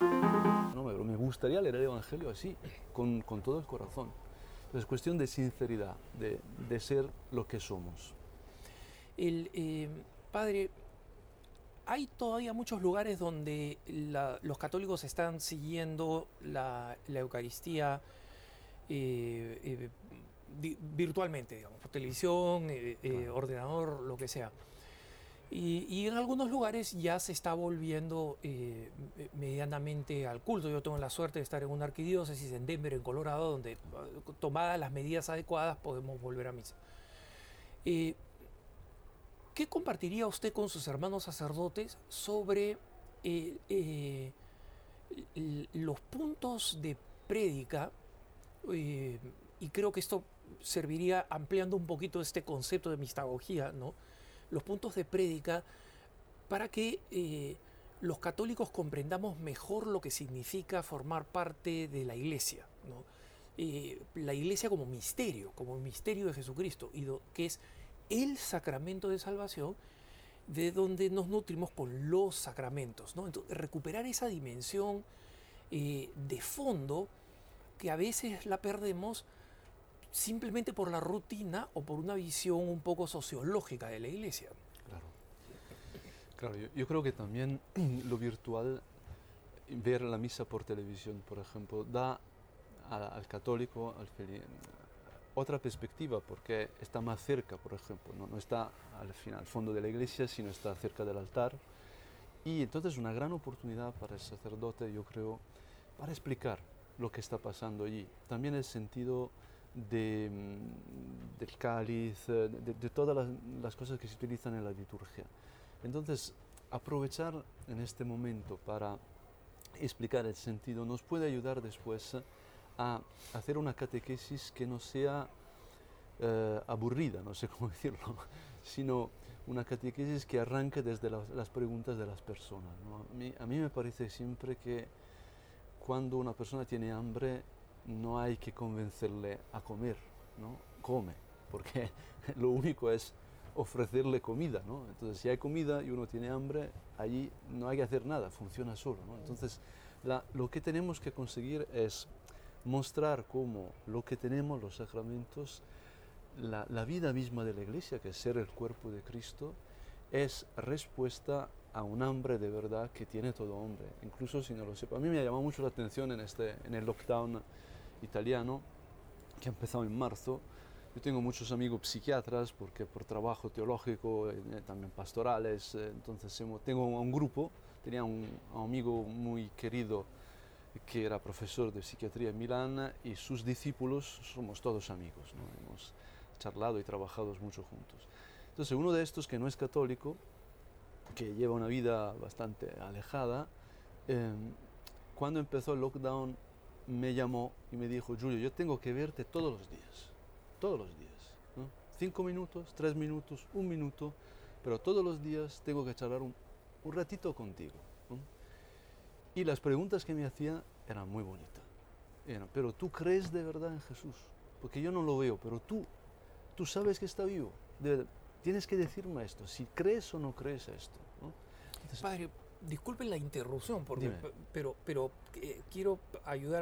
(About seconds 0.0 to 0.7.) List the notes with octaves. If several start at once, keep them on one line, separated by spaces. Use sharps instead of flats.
F3 F4
C4
F2 G#3
G#3
F2 G#3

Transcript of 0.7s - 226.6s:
¿no? pero me gustaría leer el Evangelio así, con, con todo el corazón. es cuestión de sinceridad, de, de ser lo que somos. El, eh, padre, hay todavía muchos lugares donde los católicos están siguiendo la, Eucaristía eh, eh, virtualmente, digamos, por televisión, eh, ordenador, lo que sea. Y, en algunos lugares ya se está volviendo medianamente al culto. Yo tengo la suerte de estar en una arquidiócesis en Denver, en Colorado, donde tomadas las medidas adecuadas podemos volver a misa. ¿Qué compartiría usted con sus hermanos sacerdotes sobre eh, eh, los puntos de prédica? Eh, y creo que esto serviría ampliando un poquito este concepto de mistagogía, ¿no? Los puntos de prédica para que los católicos comprendamos mejor lo que significa formar parte de la iglesia, ¿no? la iglesia como misterio, como misterio de Jesucristo, y que es el sacramento de salvación de donde nos nutrimos con los sacramentos. ¿no? Entonces, recuperar esa dimensión eh, de fondo que a veces la perdemos simplemente por la rutina o por una visión un poco sociológica de la iglesia. Claro, claro yo, creo que también lo virtual, ver la misa por televisión, por ejemplo, da al católico, al, otra perspectiva porque está más cerca, por ejemplo, no, no está al, final, al fondo de la iglesia, sino está cerca del altar. Y entonces una gran oportunidad para el sacerdote, yo creo, para explicar lo que está pasando allí. También el sentido mm, del cáliz, de, de todas las, las, cosas que se utilizan en la liturgia. Entonces, aprovechar en este momento para explicar el sentido nos puede ayudar después a hacer una catequesis que no sea eh, aburrida, no sé cómo decirlo, sino una catequesis que arranque desde las, preguntas de las personas. A, mí, me parece siempre que cuando una persona tiene hambre no hay que convencerle a comer, ¿no? come, porque lo único es ofrecerle comida, ¿no? Entonces, si hay comida y uno tiene hambre, allí no hay que hacer nada, funciona solo, ¿no? Entonces, lo que tenemos que conseguir es mostrar cómo lo que tenemos, los sacramentos, la, vida misma de la iglesia, que es ser el cuerpo de Cristo, es respuesta a un hambre de verdad que tiene todo hombre, incluso si no lo sepa. A mí me ha llamado mucho la atención en, este, en el lockdown italiano, que ha empezado en marzo. Yo tengo muchos amigos psiquiatras, porque por trabajo teológico, eh, también pastorales, eh, entonces tengo un, grupo, tenía un amigo muy querido, que era profesor de psiquiatría en Milán y sus discípulos somos todos amigos, hemos charlado y trabajado mucho juntos. Entonces uno de estos que no es católico, que lleva una vida bastante alejada, em, cuando empezó el lockdown me llamó y me dijo, Julio, yo tengo que verte todos los días, todos los días, cinco minutos, tres minutos, un minuto, pero todos los días tengo que charlar un, un ratito contigo. Y las preguntas que me hacía eran muy bonitas. pero tú crees de verdad en Jesús, porque yo no lo veo, pero tú, tú sabes que está vivo. tienes que decirme esto, si crees o no crees esto. Padre, disculpen la interrupción, porque, pero, pero eh, quiero ayudar